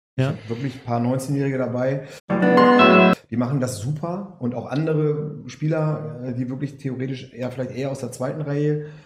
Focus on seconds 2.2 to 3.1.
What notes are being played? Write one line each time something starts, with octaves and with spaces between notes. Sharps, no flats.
C#2 F#2 A2 G3
B3 D4
G#3 C6
A2 F#3 E5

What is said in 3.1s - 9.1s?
die machen das super und auch andere Spieler, äh, die wirklich theoretisch eher vielleicht eher aus der zweiten Reihe